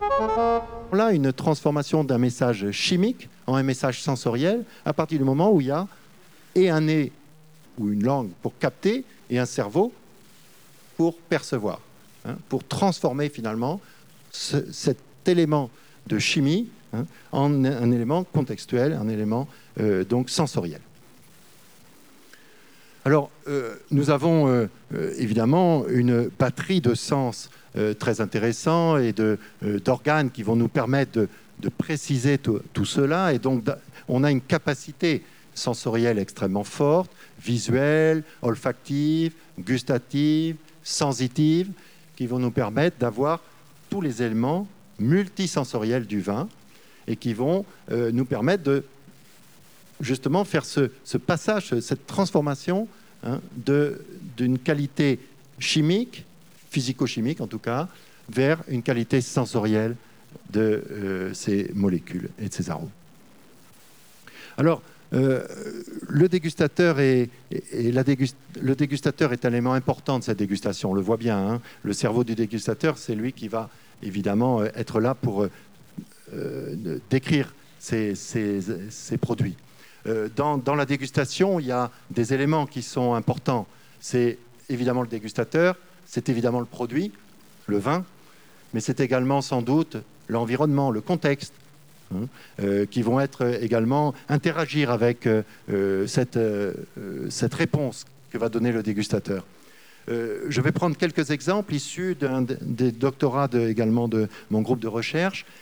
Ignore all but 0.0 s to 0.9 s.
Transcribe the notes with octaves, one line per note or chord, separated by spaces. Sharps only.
G#4
C#5
A3
A4
A#3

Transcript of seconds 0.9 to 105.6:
là une transformation d'un message chimique en un message sensoriel à partir du moment où il y a et un nez ou une langue pour capter et un cerveau pour percevoir. Hein, pour transformer finalement cet élément de chimie hein, en un élément contextuel, un élément euh, donc sensoriel. Alors, euh, nous avons euh, évidemment une batterie de sens très intéressants et d'organes qui vont nous permettre de, préciser tout, cela. Et donc, on a une capacité sensorielle extrêmement forte, visuelle, olfactive, gustative, sensitive, qui vont nous permettre d'avoir tous les éléments multisensoriels du vin et qui vont euh, nous permettre de justement faire ce, passage, cette transformation hein, d'une qualité chimique, physico-chimique en tout cas, vers une qualité sensorielle de euh, ces molécules et de ces arômes. Alors, euh, le dégustateur est, un élément important de cette dégustation. On le voit bien. Hein. Le cerveau du dégustateur, c'est lui qui va évidemment euh, être là pour euh, décrire ces, produits. Dans, la dégustation, il y a des éléments qui sont importants. C'est évidemment le dégustateur, c'est évidemment le produit, le vin, mais c'est également sans doute l'environnement, le contexte, Euh, qui vont être également interagir avec euh, euh, cette, cette réponse que va donner le dégustateur. je vais prendre quelques exemples issus des doctorats également de mon groupe de recherche